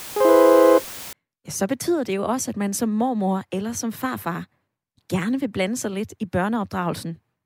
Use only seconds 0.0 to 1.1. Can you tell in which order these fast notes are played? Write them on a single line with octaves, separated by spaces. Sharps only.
G#4 C5 E4 B4